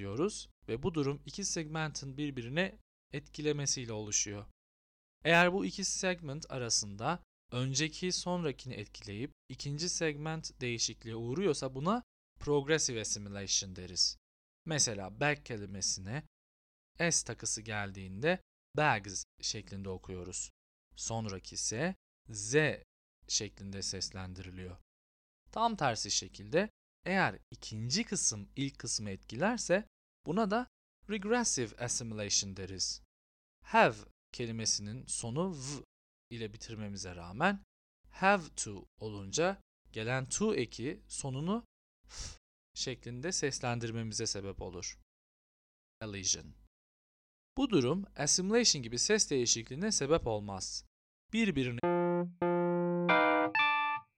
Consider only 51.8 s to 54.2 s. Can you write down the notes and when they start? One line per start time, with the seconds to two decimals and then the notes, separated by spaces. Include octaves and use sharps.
51.83 F3
52.42 F3
53.09 D#4 B4 F5 G5 D6
53.55 A5 D6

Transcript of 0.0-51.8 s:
diyoruz ve bu durum iki segmentin birbirine etkilemesiyle oluşuyor. Eğer bu iki segment arasında önceki sonrakini etkileyip ikinci segment değişikliğe uğruyorsa buna progressive assimilation deriz. Mesela bag kelimesine s takısı geldiğinde bags şeklinde okuyoruz. Sonraki ise z şeklinde seslendiriliyor. Tam tersi şekilde eğer ikinci kısım ilk kısmı etkilerse buna da regressive assimilation deriz. Have kelimesinin sonu v ile bitirmemize rağmen have to olunca gelen to eki sonunu f şeklinde seslendirmemize sebep olur. Elision Bu durum assimilation gibi ses değişikliğine sebep olmaz. Birbirini